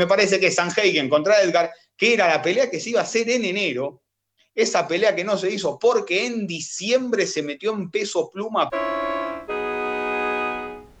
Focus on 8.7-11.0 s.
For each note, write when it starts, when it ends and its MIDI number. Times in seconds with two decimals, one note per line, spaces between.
8.73 9.42 61
8.73 9.42 62
8.73 9.42 64
8.73 9.42 65
8.73 9.42 72
8.73 9.42 73
9.49 10.88 54
9.49 10.88 59
9.49 10.88 63
9.49 10.88 68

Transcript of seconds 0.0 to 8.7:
Me parece que Sanhagen contra Edgar, que era la pelea que se iba a hacer en enero, esa pelea que no se hizo porque en diciembre se metió en peso pluma a